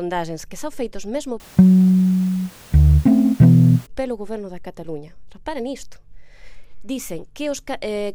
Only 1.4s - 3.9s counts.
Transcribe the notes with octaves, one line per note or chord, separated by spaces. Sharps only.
F#3
D2
A3 C4 C#4
B2 E3 B3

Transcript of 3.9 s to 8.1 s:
pelo goberno da Cataluña, reparen isto, dicen que os eh,